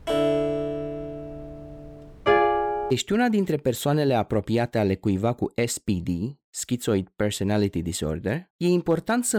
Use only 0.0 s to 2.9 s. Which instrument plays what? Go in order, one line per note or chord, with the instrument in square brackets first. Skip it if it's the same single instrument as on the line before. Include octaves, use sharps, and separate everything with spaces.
[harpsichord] D3 E4
[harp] F4 G#4 D5